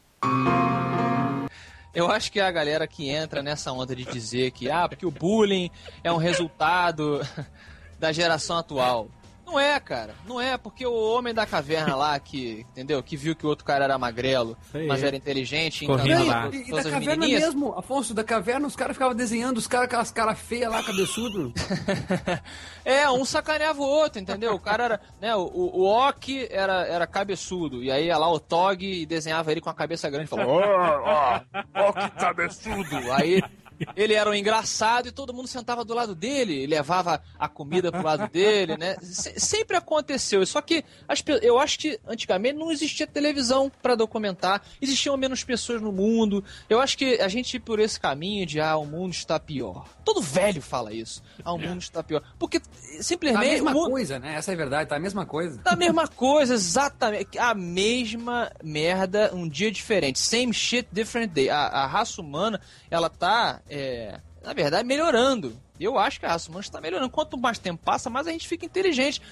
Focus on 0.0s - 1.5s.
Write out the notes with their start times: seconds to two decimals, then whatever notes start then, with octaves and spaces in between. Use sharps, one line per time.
0.23 C3 C#6
0.46 F3 A#3 C6
0.69 C3
0.93 F3
0.98 A#3
1.16 C#3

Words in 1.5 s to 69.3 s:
Eu acho que a galera que entra nessa onda de dizer que, ah, porque o bullying é um resultado da geração atual. Não é, cara. Não é, porque o homem da caverna lá, que, entendeu? Que viu que o outro cara era magrelo, mas era inteligente, Correndo encantou lá. E, e da caverna menininhas. mesmo, Afonso, da caverna, os caras ficavam desenhando os caras com aquelas caras feias lá, cabeçudo. É, um sacaneava o outro, entendeu? O cara era, né, o, o Ok era, era cabeçudo, e aí ia lá o Tog e desenhava ele com a cabeça grande, e falava, ó, ó, ó que cabeçudo. Aí ele era um engraçado e todo mundo sentava do lado dele, e levava a comida pro lado dele, né? Se- sempre aconteceu, só que as eu acho que antigamente não existia televisão pra documentar, existiam menos pessoas no mundo. Eu acho que a gente ir por esse caminho de ah, o mundo está pior. Todo velho fala isso. Ah, o mundo está pior. Porque Tá simplesmente a mesma mundo- coisa, né? Essa é a verdade, tá a mesma coisa. a mesma coisa, exatamente. A mesma merda, um dia diferente. Same shit, different day. A, a raça humana, ela tá, é, na verdade, melhorando. Eu acho que a raça humana está melhorando. Quanto mais tempo passa, mais a gente fica inteligente.